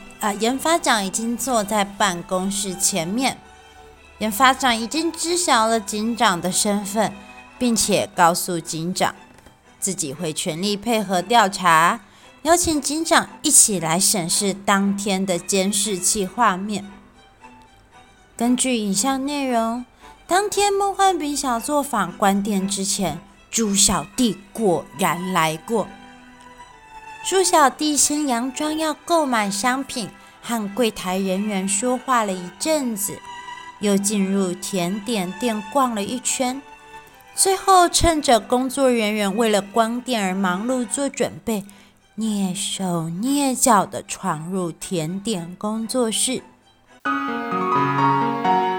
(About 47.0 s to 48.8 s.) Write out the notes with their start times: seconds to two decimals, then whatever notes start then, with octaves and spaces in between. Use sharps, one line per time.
47.05 C#4 D#6 F#6
47.28 A#3
47.51 F#3 D#6
47.61 C#6
47.72 C#3 B5 D#6
47.98 C#4 A#5 C#6
48.21 A#3
48.44 F#3 F#5 A#5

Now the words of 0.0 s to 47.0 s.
啊、研发长已经坐在办公室前面。研发长已经知晓了警长的身份，并且告诉警长自己会全力配合调查，邀请警长一起来审视当天的监视器画面。根据影像内容。当天梦幻饼小作坊关店之前，猪小弟果然来过。猪小弟先佯装要购买商品，和柜台人员说话了一阵子，又进入甜点店逛了一圈，最后趁着工作人员为了关店而忙碌做准备，蹑手蹑脚地闯入甜点工作室。